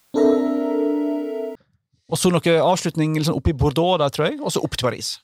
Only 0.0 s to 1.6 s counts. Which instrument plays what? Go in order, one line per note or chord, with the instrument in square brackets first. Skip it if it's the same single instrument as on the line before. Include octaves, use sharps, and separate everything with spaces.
[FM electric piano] C4 D4 A4 A#4 E5 A#5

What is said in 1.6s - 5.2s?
Og så noe avslutning liksom oppe i Bordeaux der, tror jeg, og så opp til Paris.